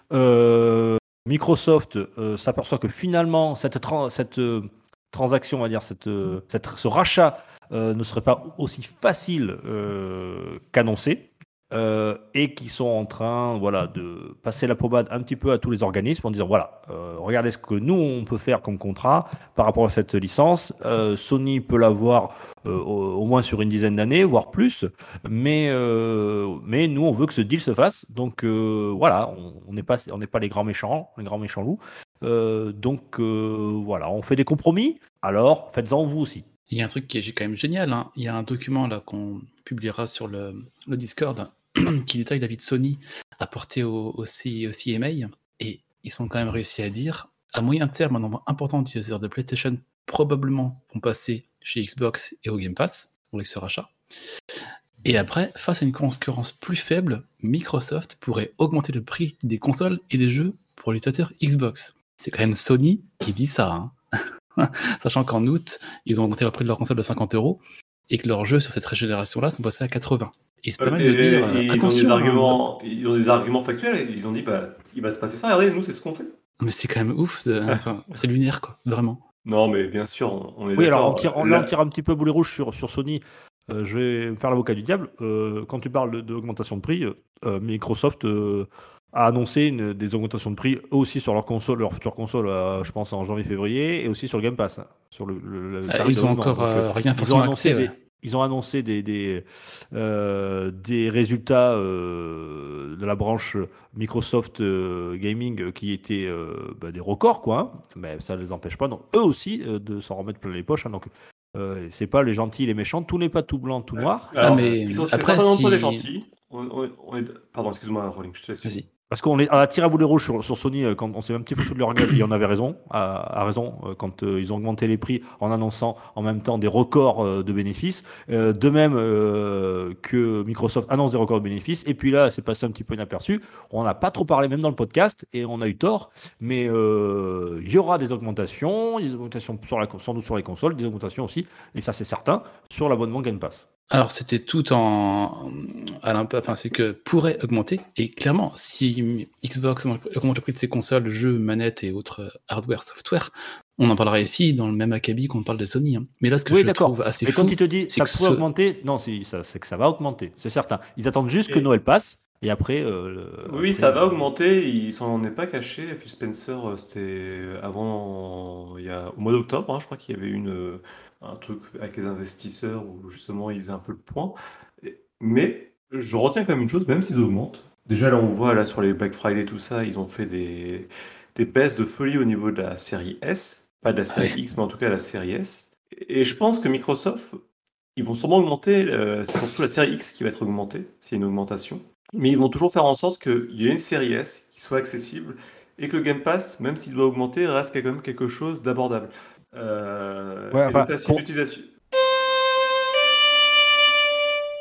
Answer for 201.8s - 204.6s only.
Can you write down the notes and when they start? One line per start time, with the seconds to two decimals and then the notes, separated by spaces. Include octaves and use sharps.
201.94 C5
202.96 D5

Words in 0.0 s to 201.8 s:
euh, Microsoft euh, s'aperçoit que finalement, cette, euh, transaction, on va dire, cette, euh, cette- ce rachat euh, ne serait pas aussi facile euh, qu'annoncé. Euh, et qui sont en train voilà, de passer la pommade un petit peu à tous les organismes en disant voilà, euh, regardez ce que nous on peut faire comme contrat par rapport à cette licence. Euh, Sony peut l'avoir au, moins sur une dizaine d'années, voire plus. Mais, mais nous, on veut que ce deal se fasse. Donc voilà, on n'est pas, pas les grands méchants, les grands méchants loups. Donc voilà, on fait des compromis. Alors faites-en vous aussi. Il y a un truc qui est quand même génial. hein. Il y a un document là qu'on publiera sur le Discord qui détaille la vie de Sony apportée au, au, CMA. Et ils sont quand même réussi à dire à moyen terme, un nombre important d'utilisateurs de PlayStation probablement vont passer chez Xbox et au Game Pass avec ce rachat. Et après, face à une concurrence plus faible, Microsoft pourrait augmenter le prix des consoles et des jeux pour les utilisateurs Xbox. C'est quand même Sony qui dit ça. hein. Sachant qu'en août, ils ont augmenté le prix de leur console de 50 euros et que leurs jeux sur cette régénération-là sont passés à 80. Et c'est pas mal de Et- dire, et euh, ils, ont attention, des hein, arguments, ils ont des arguments factuels. Ils ont dit, bah, il va se passer ça. Regardez, nous, c'est ce qu'on fait. mais c'est quand même ouf, de- enfin, c'est lunaire quoi, vraiment. Non, mais bien sûr, on- est Oui, alors on d'accord. tire, on, Là- on tire un petit peu boulet rouge sur, sur Sony. Euh, je vais me faire l'avocat du diable. Euh, quand tu parles d'augmentation de, prix, euh, Microsoft euh, a annoncé une- des augmentations de prix eux aussi sur leur console, leur future console, euh, je pense en janvier-février, et aussi sur le Game Pass. hein, sur le, le- le Ah, tarif ils ont d'abonnement. encore Donc, euh, euh, rien ils ont forcément annoncé des, ouais. Ils ont annoncé des, des, euh, des résultats euh, de la branche Microsoft euh, Gaming qui étaient euh, bah, des records, quoi. hein. Mais ça ne les empêche pas, donc, eux aussi, euh, de s'en remettre plein les poches. hein. donc, euh, c'est pas les gentils, les méchants. Tout n'est pas tout blanc, tout noir. Alors, Ah, mais ils sont après, si- gentils. On- on- on est- Pardon, excuse-moi, Rolling, je te laisse. Vas-y. Parce qu'on a tiré à boulet rouge sur, sur Sony euh, quand on s'est un petit peu foutu de leur gueule et on avait raison, à, raison, euh, quand euh, ils ont augmenté les prix en annonçant en même temps des records de bénéfices. De même que Microsoft annonce des records de bénéfices. Et puis là, c'est passé un petit peu inaperçu. On n'a pas trop parlé même dans le podcast et on a eu tort. Mais il y aura des augmentations, des augmentations sans doute sur les consoles, des augmentations aussi, et ça c'est certain, sur l'abonnement Game Pass. Alors c'était tout en, à enfin c'est que pourrait augmenter et clairement si Xbox augmente le prix de ses consoles, jeux, manettes et autres hardware, software, on en parlera ici dans le même acabit qu'on parle de Sony. hein. Mais là ce que Oui, je trouve assez Mais fou, quand il te dit c'est ça pourrait ce- augmenter, non, c'est que ça va augmenter, c'est certain. Ils attendent juste que Noël passe et après. euh, le- Oui, après, ça va euh, augmenter. Il s'en est pas caché. Phil Spencer, euh, c'était avant, il y a, au mois d'octobre, hein, je crois qu'il y avait une, euh, un truc avec les investisseurs où justement ils faisaient un peu le point. Mais je retiens quand même une chose, même s'ils augmentent. Déjà là, on voit là sur les Black Friday tout ça, ils ont fait des, des baisses de folie au niveau de la série S, pas de la série Ouais. X, mais en tout cas la série S. Et je pense que Microsoft, ils vont sûrement augmenter. euh, c'est surtout la série X qui va être augmentée, s'il y a une augmentation. Mais ils vont toujours faire en sorte qu'il y ait une série S qui soit accessible et que le Game Pass, même s'il doit augmenter, reste quand même quelque chose d'abordable. Euh, Ouais, et enfin, le facile pour- d'utilisation-